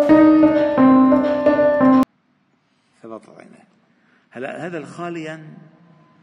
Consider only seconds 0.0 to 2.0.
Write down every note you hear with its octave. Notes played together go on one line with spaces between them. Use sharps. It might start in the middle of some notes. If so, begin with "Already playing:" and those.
Already playing: D4
D#4
D4
C4
D4
D4
C4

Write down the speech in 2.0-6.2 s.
ثبت عيناه هلا هذا الخاليا